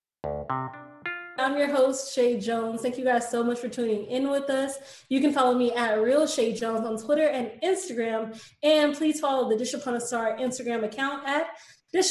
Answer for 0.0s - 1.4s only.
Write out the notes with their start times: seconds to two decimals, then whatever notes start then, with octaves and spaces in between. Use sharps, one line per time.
0.24 D2
0.50 C3
0.74 D4
1.06 F4